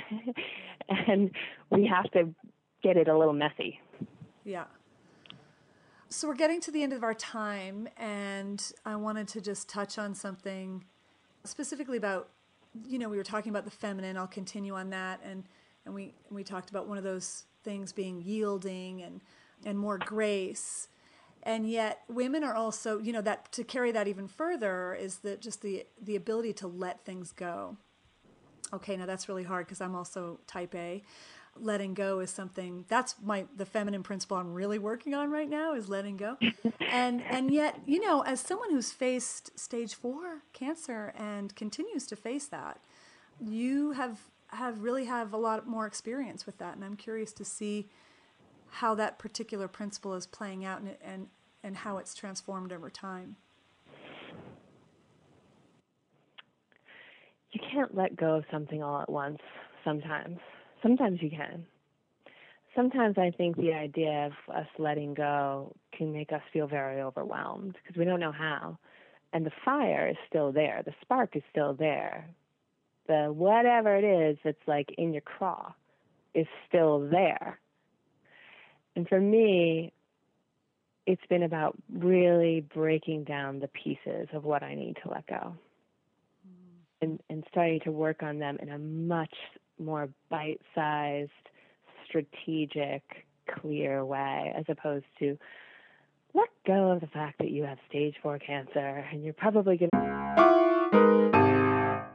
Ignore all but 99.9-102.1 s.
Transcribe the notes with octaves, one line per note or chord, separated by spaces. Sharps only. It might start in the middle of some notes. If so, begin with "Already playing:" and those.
C#2
E4 F4 F#5 C#6 D6
G#3 D#4 A#4 B4
G#1 C3 A5 D#7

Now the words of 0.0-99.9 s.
and we have to get it a little messy. Yeah. So we're getting to the end of our time, and I wanted to just touch on something specifically about, you know, we were talking about the feminine. I'll continue on that, and and we we talked about one of those things being yielding and and more grace, and yet women are also, you know, that to carry that even further is that just the the ability to let things go. Okay, now that's really hard because I'm also type A letting go is something that's my the feminine principle I'm really working on right now is letting go. and and yet, you know, as someone who's faced stage 4 cancer and continues to face that, you have have really have a lot more experience with that and I'm curious to see how that particular principle is playing out and and and how it's transformed over time. You can't let go of something all at once sometimes Sometimes you can. Sometimes I think the idea of us letting go can make us feel very overwhelmed because we don't know how. And the fire is still there, the spark is still there. The whatever it is that's like in your craw is still there. And for me, it's been about really breaking down the pieces of what I need to let go mm. and, and starting to work on them in a much more bite sized, strategic, clear way, as opposed to let go of the fact that you have stage four cancer and you're probably going